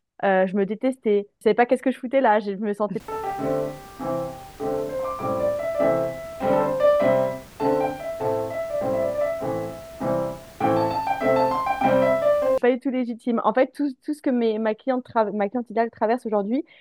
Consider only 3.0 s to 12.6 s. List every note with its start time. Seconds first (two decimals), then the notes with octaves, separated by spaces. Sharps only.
3.08 A4
3.23 G4
3.39 D3 A3 C4
3.99 C3 E3 C4
4.60 D3 A3 C4 G4
4.74 A4
4.89 C5
4.99 C6
5.04 D6
5.19 A2 G3 C4 D6
5.39 D5
5.59 E5
5.75 D5
5.80 C3 E3 A3 C4 E5
6.40 D3 G3 C4
6.53 A4
6.60 C5
6.80 D5
7.00 C3 G3 C4 E5
7.60 D3 A3 C4 A5
7.80 G5
8.00 E5
8.20 A2 A3 C4 A5
8.50 E5
8.70 D5
8.81 A2 G3 C4 C5
8.93 E5
9.01 D5
9.14 D5
9.21 E5
9.40 A2 E3 A3 C4
10.00 C3 E3 G3 C4
10.60 A2 E3 C4 G5
10.76 A5
10.91 A5
11.07 G5
11.21 C3 A3 C4 E5
11.36 A5
11.51 C6
11.66 G5
11.81 C3 G3 C4 G5
12.02 E5
12.22 D5
12.41 C4 C5